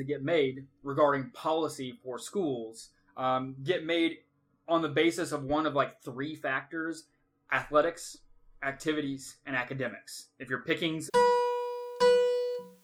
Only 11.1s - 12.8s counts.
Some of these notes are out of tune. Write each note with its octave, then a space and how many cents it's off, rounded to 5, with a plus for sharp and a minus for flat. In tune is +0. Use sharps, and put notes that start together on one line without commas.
B4 -25
B4 -10